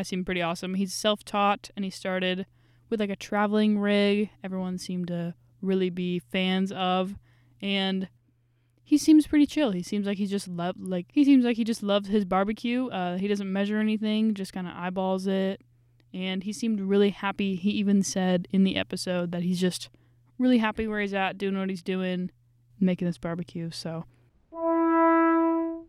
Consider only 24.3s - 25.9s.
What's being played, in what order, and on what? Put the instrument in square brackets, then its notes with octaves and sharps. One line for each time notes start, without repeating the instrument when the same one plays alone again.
[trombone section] E4